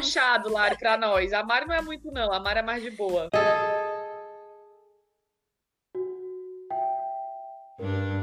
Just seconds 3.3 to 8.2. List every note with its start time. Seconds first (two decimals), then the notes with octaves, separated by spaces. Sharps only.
3.34 G#4 A4 D#5
5.95 F#4
6.71 E5 G5
7.79 G2 D4 A#4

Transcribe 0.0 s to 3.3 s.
puxado, Lari, pra nós. A Mari não é muito, não. A Mari é mais de boa.